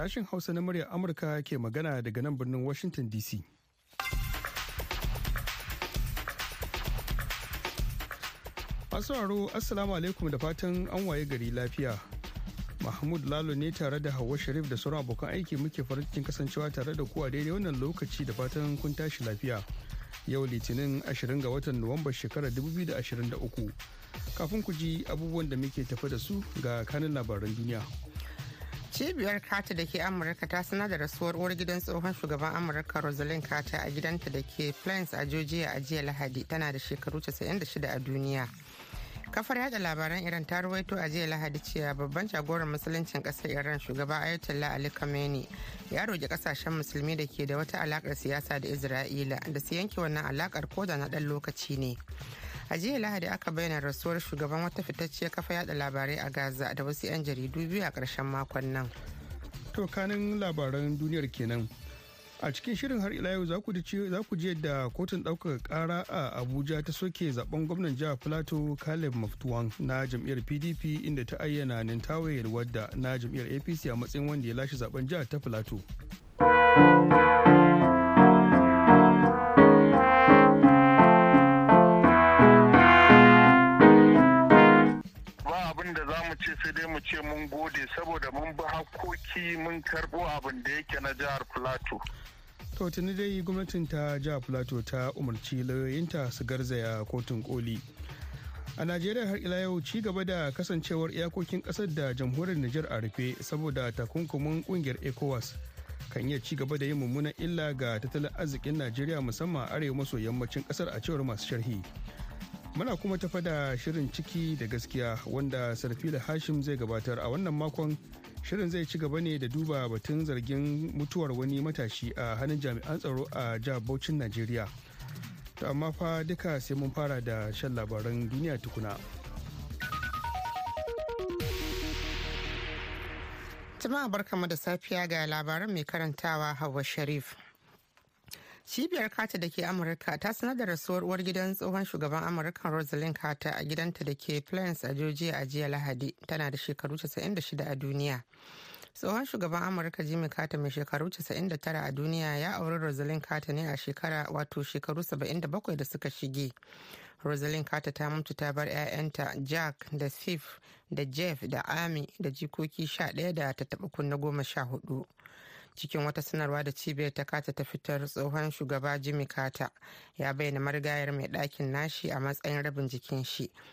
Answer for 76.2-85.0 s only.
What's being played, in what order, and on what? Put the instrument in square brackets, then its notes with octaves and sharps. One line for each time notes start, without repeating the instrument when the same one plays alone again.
[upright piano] D#2 [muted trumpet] B4
[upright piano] D3 F3
[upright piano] D#2 [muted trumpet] B4
[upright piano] D3 F3 [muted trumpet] F4
[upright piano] F2 [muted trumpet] E4
[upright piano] D3 F#3 A#3
[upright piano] F2 [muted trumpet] E4
[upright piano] D3 F#3 A#3
[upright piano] D#2 [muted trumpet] B3
[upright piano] D#3 G#3 C#4
[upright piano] D#2 [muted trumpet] C4
[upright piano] D#3 G#3 C#4
[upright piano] C#3 [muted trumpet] C4
[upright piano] F3 A3
C#3
F3 A3
[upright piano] E2 [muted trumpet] E4
[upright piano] B2 G#3
[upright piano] E2 [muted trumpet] F4
[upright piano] B2 G#3
C3
D#3 G#3 B3 D#4
[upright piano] C3 [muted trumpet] E4
[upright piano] D#3 G#3 B3 D#4 [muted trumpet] F4